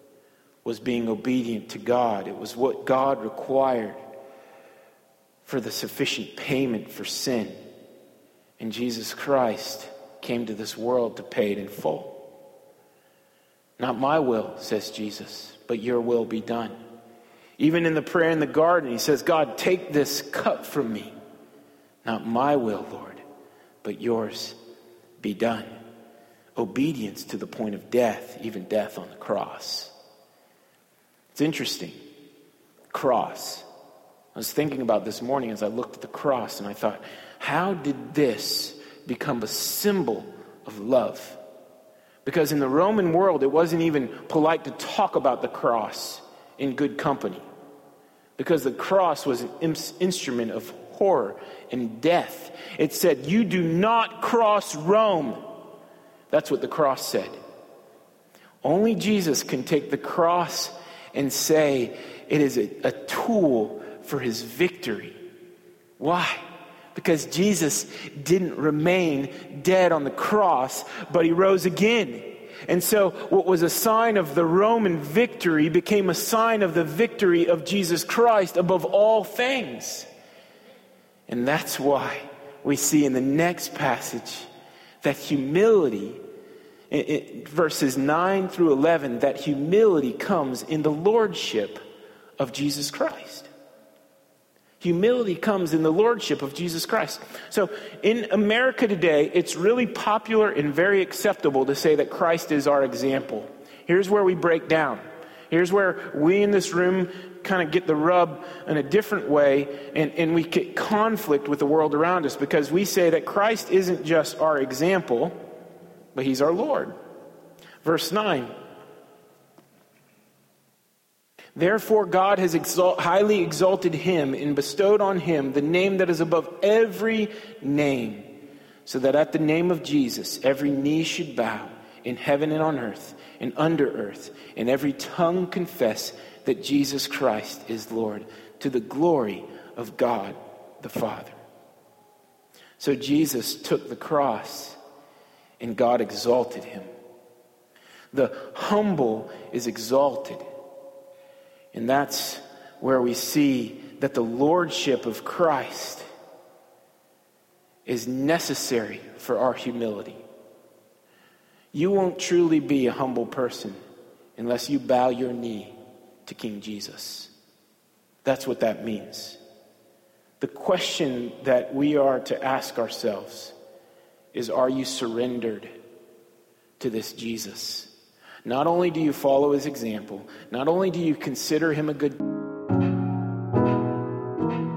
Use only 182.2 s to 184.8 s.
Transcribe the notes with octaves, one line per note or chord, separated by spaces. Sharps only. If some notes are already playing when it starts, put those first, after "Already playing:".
Already playing: D#3 G#3 C#4
A#2 F#3 C#4
B2 G#3 B3 E4
E3 A#3 E4